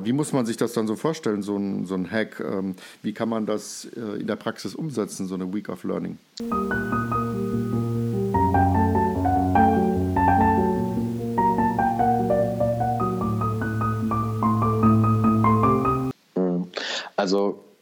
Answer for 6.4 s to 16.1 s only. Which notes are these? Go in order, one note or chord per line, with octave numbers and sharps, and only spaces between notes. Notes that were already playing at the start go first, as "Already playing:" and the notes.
Already playing: A#3
G3 D#6
A#2 F#6
A#2 D#6
A#3 D#6
G3
A#2
A#2
A#3
G3
F#2 A#5
F#2 G5
A3 A5
F#3 A5
F#2
F#5
F#2
A3 G5
F#3
F#2
F#2 A5
G5
A3 A5
F#3
A#2
A#2
A#3
F#3 A#5
A#2 A5
A#2 G5
A#3 F#5
F#3
D5
A#2
A#2 D5
A#3 F#5
F#3 D#6
A2 D6
A3 D#6
A2 F#6
A3 D#6
A2
D6
A3
A2 C6
A3 D6
A2 D#6
A3 D#6
A2 D#6
A3 C6
C3 D6
C3 D#6